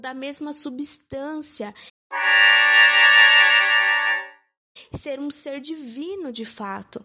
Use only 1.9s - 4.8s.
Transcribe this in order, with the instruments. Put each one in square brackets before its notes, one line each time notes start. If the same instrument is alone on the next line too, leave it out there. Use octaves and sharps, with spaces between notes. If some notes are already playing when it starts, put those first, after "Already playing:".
[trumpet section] D4 G4 C#5 A5 A#5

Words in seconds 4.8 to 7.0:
ser um ser divino de fato.